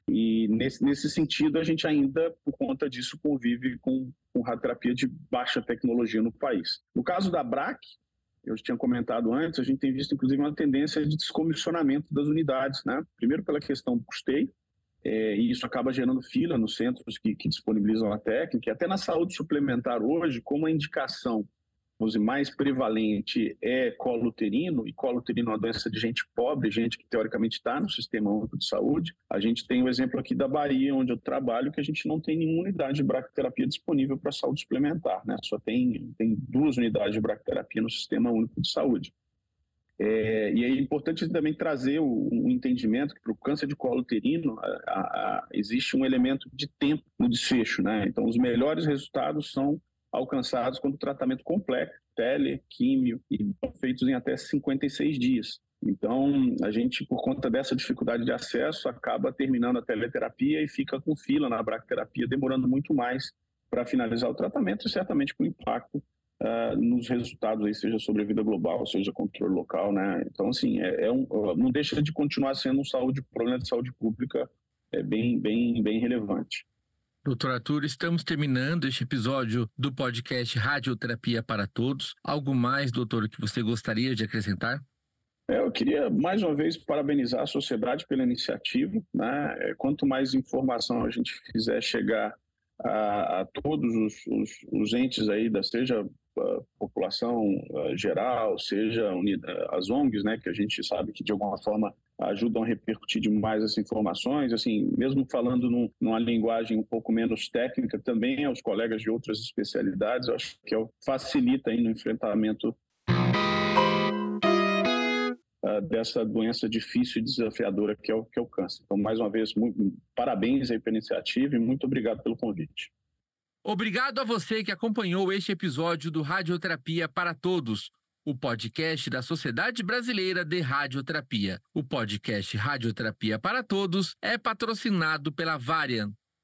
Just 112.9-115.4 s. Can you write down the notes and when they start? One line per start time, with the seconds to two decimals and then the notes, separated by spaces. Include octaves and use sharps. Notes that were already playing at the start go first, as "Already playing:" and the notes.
113.09 B1 F3
113.34 G#3 F4 G4 B4 D#5
113.76 C5 B5
114.43 G3 E4 F4 D#5
114.86 B3 G#4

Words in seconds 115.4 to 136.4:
uh, dessa doença difícil e desafiadora que é o, que é o câncer. Então, mais uma vez, muito, parabéns aí pela iniciativa e muito obrigado pelo convite. Obrigado a você que acompanhou este episódio do Radioterapia para Todos, o podcast da Sociedade Brasileira de Radioterapia. O podcast Radioterapia para Todos é patrocinado pela Varian.